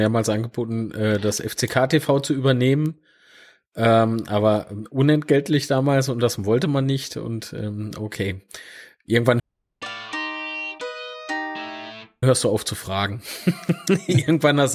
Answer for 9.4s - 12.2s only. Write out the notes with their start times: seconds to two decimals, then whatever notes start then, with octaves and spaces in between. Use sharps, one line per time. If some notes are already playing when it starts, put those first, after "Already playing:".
9.82 A2 D5 F5
10.13 D#4 G4 C6 D6
10.81 B4 D#5
11.29 D#4 G4
11.56 A3 E4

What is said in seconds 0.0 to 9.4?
mehrmals angeboten, äh, das FCK TV zu übernehmen. Ähm, aber unentgeltlich damals und das wollte man nicht und ähm, okay. Irgendwann